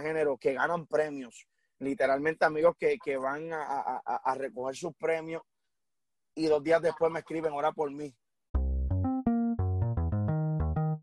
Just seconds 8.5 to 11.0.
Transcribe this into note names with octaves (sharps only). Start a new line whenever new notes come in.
C2
F#2
C4
A#3
F#2
A#2
E2
G#2
D#3
D#2
D#3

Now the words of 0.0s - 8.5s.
género que ganan premios, literalmente amigos que, que van a, a, a, recoger sus premios y dos días después me escriben, ora por mí.